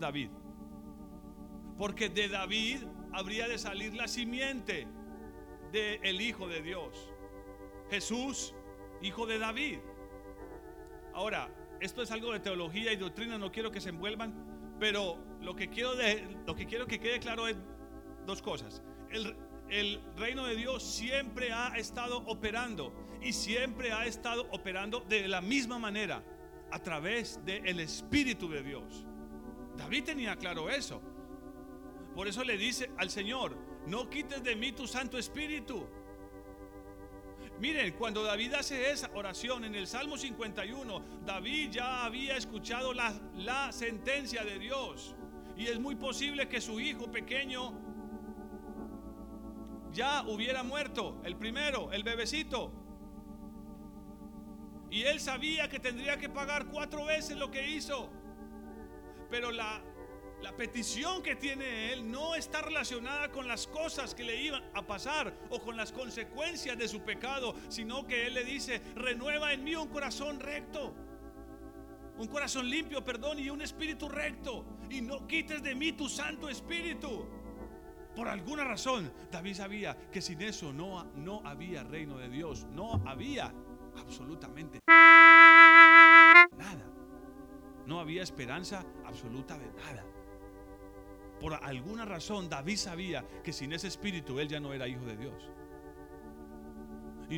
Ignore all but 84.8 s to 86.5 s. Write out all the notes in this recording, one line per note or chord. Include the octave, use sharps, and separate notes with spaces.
E4
F4